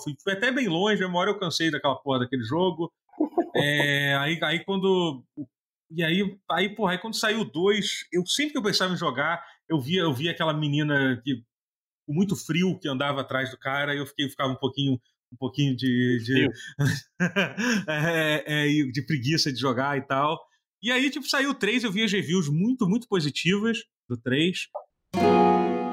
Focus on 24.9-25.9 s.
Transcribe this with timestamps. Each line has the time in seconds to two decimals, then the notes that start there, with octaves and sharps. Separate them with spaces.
25.14 F#3
25.17 F4
25.20 B3
25.23 G#4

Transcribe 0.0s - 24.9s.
Fui, fui até bem longe, uma hora eu cansei daquela porra daquele jogo. É, aí, aí quando. E aí, aí, porra, aí quando saiu o 2, eu sempre que eu pensava em jogar, eu via, eu via aquela menina que com muito frio que andava atrás do cara, e eu fiquei, ficava um pouquinho, um pouquinho de, de, é, é, de preguiça de jogar e tal. E aí, tipo, saiu o 3, eu vi as reviews muito, muito positivas do 3.